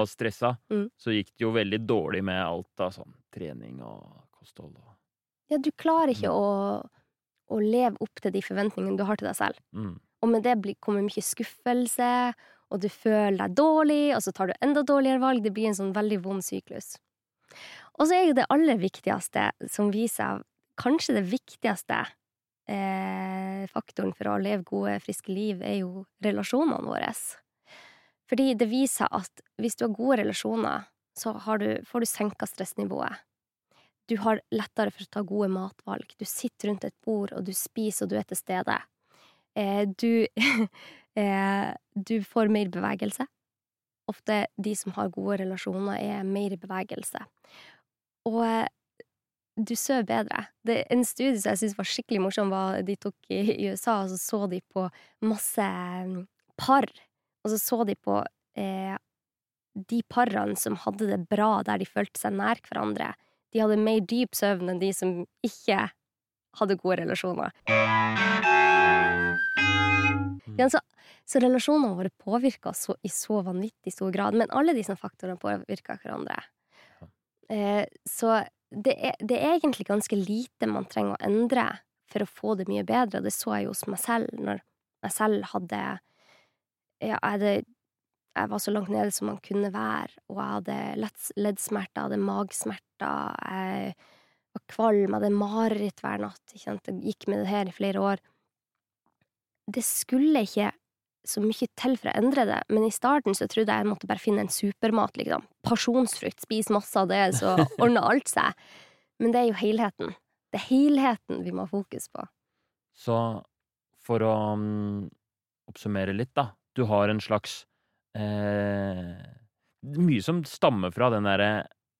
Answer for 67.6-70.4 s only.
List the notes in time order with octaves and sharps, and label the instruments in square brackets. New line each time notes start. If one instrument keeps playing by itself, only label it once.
[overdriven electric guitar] A2 [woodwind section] C#5 D#5
[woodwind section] G#5 B5
[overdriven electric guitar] F#3 A3 [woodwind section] G3 [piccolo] G6
[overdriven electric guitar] F2 A5 [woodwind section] F#4 E5 G#5 [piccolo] G6
[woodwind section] G2 C#4 [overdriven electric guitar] G#4